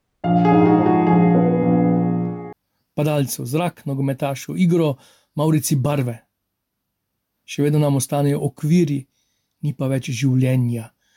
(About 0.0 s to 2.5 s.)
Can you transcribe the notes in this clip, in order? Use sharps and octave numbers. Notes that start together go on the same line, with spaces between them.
A#1 F5
G#4
G#2
F#4
F3
F#4
A#1 G#4
B3
A#1